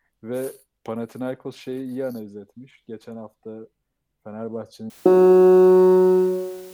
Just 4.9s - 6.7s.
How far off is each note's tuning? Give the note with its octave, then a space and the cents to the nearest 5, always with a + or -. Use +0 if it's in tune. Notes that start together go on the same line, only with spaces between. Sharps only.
F#3 -5